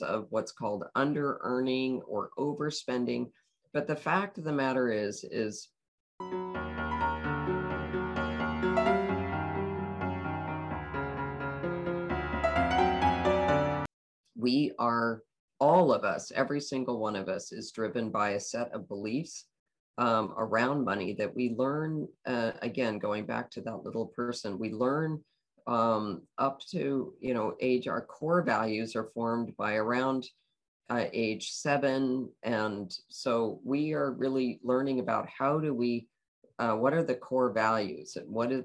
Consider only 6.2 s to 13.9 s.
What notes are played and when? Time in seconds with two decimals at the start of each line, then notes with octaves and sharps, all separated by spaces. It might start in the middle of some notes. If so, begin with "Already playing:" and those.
Already playing: F#3 B5
6.31 F#3
6.55 D#2
6.78 D#2
6.91 B5
7.01 D#2 A#5
7.24 D3
7.47 F#3
7.70 D#2
7.93 F#3
8.16 D#2
8.40 D#2
8.63 F#3
8.77 E5
8.86 G3 F5
9.09 F#2
9.32 D#3
9.55 G3
9.78 G3
10.01 F#2
10.24 D#3
10.48 D#3
10.71 D2
10.94 C#3
11.17 C#3
11.40 C#3
11.63 F3
11.86 F3
12.09 D2
12.32 D2
12.44 E5
12.56 F2 F5
12.71 F#5
12.78 F#3 G5
13.02 F2 G#5
13.25 F#3 D5
13.48 D3 D5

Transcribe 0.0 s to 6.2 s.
of what's called under earning or overspending. But the fact of the matter is, is